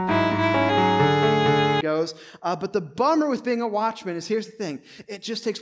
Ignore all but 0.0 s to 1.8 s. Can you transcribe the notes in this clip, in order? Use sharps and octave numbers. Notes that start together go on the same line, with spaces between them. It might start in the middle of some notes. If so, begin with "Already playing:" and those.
Already playing: F#3
G#2 E4
G#2
E4
C#4
G#4
F#3
D3
A3
D3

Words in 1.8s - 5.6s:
goes. Uh, but the bummer with being a watchman is here's the thing it just takes